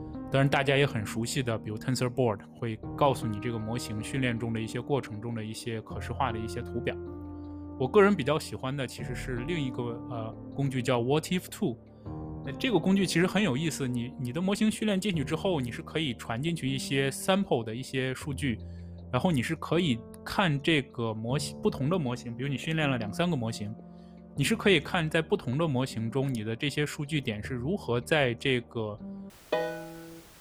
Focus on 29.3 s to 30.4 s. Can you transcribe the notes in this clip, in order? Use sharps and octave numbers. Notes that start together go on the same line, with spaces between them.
E3 B4 D#5